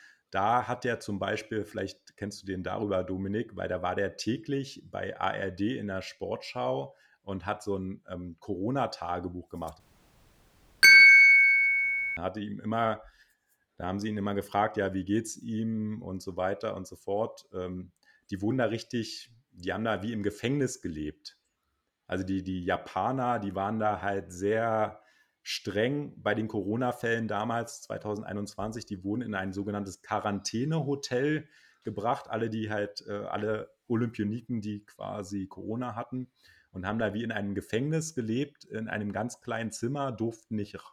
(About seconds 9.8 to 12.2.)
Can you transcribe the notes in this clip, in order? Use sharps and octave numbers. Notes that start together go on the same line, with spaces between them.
G6 C#7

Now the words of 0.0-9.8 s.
da hat er zum Beispiel, vielleicht kennst du den darüber, Dominik, weil da war der täglich bei ARD in der Sportschau und hat so ein ähm, Corona-Tagebuch gemacht.